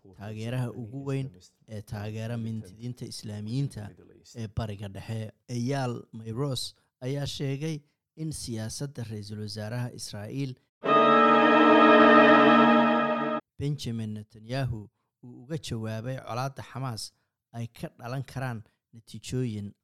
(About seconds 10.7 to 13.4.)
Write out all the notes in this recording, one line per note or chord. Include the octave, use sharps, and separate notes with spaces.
D3 A#3 D#4 D#5 E5 G#5